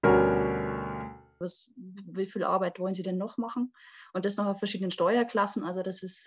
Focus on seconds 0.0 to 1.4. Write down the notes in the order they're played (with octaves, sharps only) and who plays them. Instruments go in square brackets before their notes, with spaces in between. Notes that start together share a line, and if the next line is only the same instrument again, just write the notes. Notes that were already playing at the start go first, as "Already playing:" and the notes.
[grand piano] D2 B2 G3 C#4 F#4 A#4